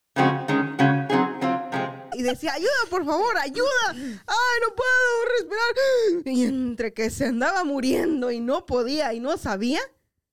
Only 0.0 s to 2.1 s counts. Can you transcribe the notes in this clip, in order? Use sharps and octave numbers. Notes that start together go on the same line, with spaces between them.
C#3 F3 G#3 C4 F#4
D#3 G#3 C#4
C#3 G#3 C#4 F#4
F#3 C4 D#4 G#4
F#3 C4 F4
C3 F3 G#3 C4